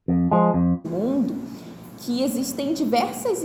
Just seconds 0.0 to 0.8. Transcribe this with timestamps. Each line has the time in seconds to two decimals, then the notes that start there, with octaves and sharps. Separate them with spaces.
0.08 F2
0.31 F3 G#3
0.54 F2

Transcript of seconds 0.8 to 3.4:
mundo, que existem diversas